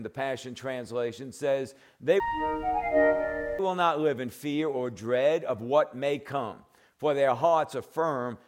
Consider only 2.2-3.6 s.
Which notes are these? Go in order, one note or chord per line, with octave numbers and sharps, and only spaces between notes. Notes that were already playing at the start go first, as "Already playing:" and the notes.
Already playing: A#5
D#4 A#4
F#5
G#5
F5
D4 F#4 A#4 D#5
D5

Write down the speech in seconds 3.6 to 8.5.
will not live in fear or dread of what may come, for their hearts are firm,